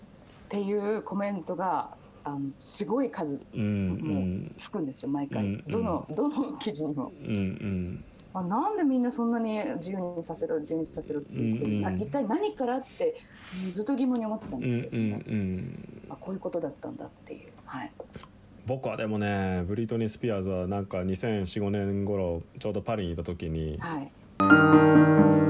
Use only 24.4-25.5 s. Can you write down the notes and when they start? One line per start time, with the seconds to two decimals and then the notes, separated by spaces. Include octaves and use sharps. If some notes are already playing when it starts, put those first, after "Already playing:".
Already playing: G2 D#6
24.50 D#3 F6
24.73 D#3
24.95 D#3
25.18 G2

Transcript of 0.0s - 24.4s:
っていうコメントがあのすごい数うんうん。つくんですよ毎回、うん。どのどの記事にも。うんうんあなんでみんなそんなに自由にさせろ自由にさせろって言って、うんうんな一体何からってずっと疑問に思ってたんうんうんですけれども、うんあこういうことだったんだっていう。はい。僕はでもねブリトニー・スピアーズはなんか2004-5年頃ちょうどパリにいた時にはい。